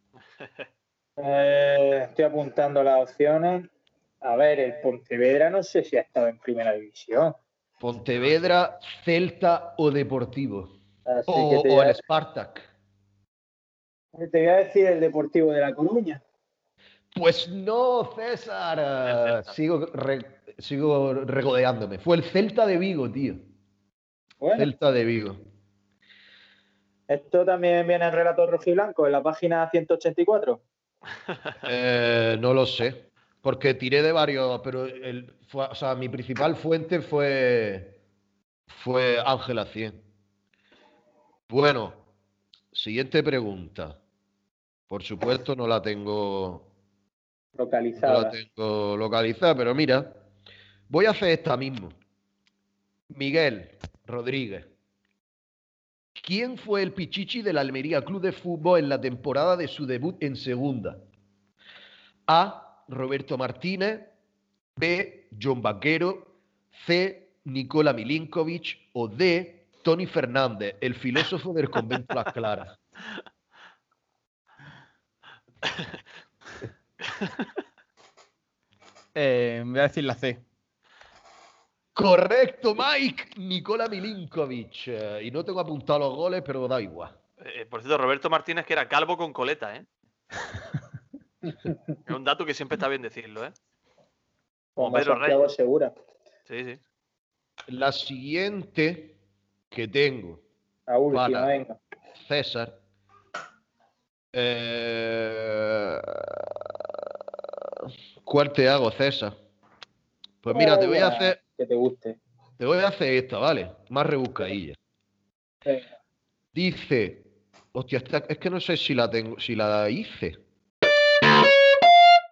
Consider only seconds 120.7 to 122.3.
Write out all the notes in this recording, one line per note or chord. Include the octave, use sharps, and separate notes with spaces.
D5
D2
C#5
F5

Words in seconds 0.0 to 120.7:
Eh, estoy apuntando las opciones. A ver, el Pontevedra no sé si ha estado en primera división. Pontevedra, Celta o Deportivo. Así O, que te, o voy el Spartak. te voy a decir el Deportivo de La Coruña. Pues no, César. Sigo, re- sigo regodeándome. Fue el Celta de Vigo, tío. Bueno, Celta de Vigo. Esto también viene en relato rojiblanco, en la página 184. Eh, no lo sé. Porque tiré de varios, pero el, fue- o sea, mi principal fuente fue, fue Ángela 100. Bueno, siguiente pregunta. Por supuesto, no la tengo No la Localizada. tengo localizada, pero mira, voy a hacer esta mismo. Miguel Rodríguez. ¿Quién fue el Pichichi del Almería Club de Fútbol en la temporada de su debut en segunda? A. Roberto Martínez. B. John Vaquero. C. Nicola Milinkovic. O D. Tony Fernández, el filósofo del convento Las Claras. Eh, voy a decir la C. Correcto, Mike. Nicola Milinkovic. Eh, Y no tengo apuntado los goles, pero da igual. Eh, por cierto, Roberto Martínez, que era calvo con coleta, ¿eh? es un dato que siempre está bien decirlo, ¿eh? Como Pedro Reyes. Segura. Sí, sí. La siguiente que tengo, La última, Para. venga. César. Eh, ¿Cuál te hago, César? Pues mira, te voy a hacer, Que te guste. te voy a hacer esta, ¿vale? Más rebuscadilla. Venga. Dice, hostia, esta- es que no sé si la tengo, si la hice.